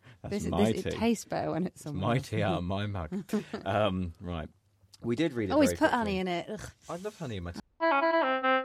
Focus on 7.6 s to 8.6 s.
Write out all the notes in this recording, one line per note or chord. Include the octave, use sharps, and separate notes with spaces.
E4
C#4
E4
E4
C4
C4